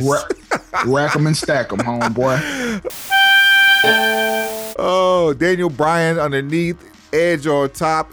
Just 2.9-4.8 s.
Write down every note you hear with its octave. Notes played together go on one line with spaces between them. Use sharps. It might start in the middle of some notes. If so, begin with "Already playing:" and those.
G5
A3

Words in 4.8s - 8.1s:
Oh, Daniel Bryan underneath, Edge on top.